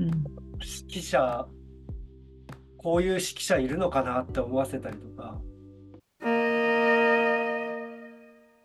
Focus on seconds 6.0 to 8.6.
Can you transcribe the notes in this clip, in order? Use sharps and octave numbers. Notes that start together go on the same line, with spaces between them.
A#3 D#5